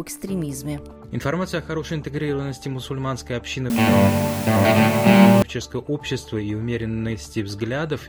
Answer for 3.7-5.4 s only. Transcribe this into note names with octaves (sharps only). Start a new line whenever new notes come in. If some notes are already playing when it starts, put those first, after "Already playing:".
Already playing: D2 A#3
A2
G2 D3
D3
D2 A2
G2
A2
D2 A2
A#2 G3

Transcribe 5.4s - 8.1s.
в чешское общество и умеренности взглядов